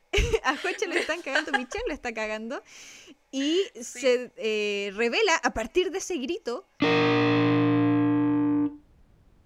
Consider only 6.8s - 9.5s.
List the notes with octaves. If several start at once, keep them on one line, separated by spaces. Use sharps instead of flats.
D4 A#4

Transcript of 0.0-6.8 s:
a Joche lo están cagando, Michelle lo está cagando. Y se revela, a partir de ese grito,